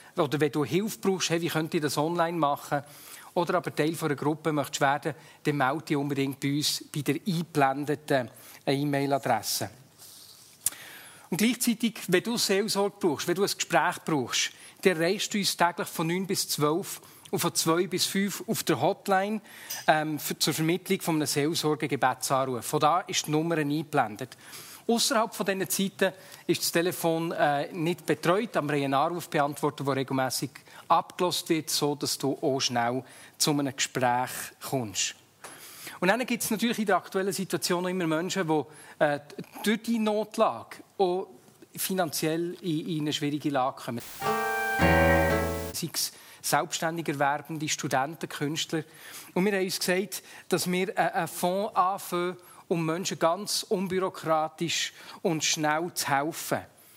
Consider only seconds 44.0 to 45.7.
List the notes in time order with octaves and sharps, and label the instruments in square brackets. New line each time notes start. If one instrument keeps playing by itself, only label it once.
[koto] A3 A#3 A#4 [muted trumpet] G5
[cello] E2 [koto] C4 A#4 C#5
[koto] A3 E4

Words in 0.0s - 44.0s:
oder wenn du Hilfe brauchst, hey, wie könnt ihr das online machen, oder aber Teil einer Gruppe möchtest werden, dann melde dich unbedingt bei uns bei der eingeblendeten E-Mail-Adresse. Und gleichzeitig, wenn du Seelsorge brauchst, wenn du ein Gespräch brauchst, dann erreichst du uns täglich von 9 bis 12 und von 2 bis 5 auf der Hotline ähm, zur Vermittlung von einem Seelsorge-Gebetsanruf. Von da ist die Nummer eingeblendet. Außerhalb von diesen Zeiten ist das Telefon äh, nicht betreut, aber wir haben einen Anrufbeantworter, der regelmäßig abgelost wird, so dass du auch schnell zu einem Gespräch kommst. Und dann gibt es natürlich in der aktuellen Situation immer Menschen, die äh, durch die Notlage auch finanziell in, in eine schwierige Lage kommen.